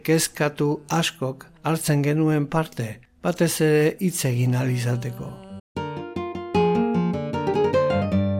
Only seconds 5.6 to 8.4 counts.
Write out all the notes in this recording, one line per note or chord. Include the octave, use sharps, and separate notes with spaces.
D3 A#4
F4
F4
F4
F3 G#4
A#3
F3
D3
D3 A#4
G4
D3 G#4
A#4
D3 C5
G2 F5
D#5
G2 D5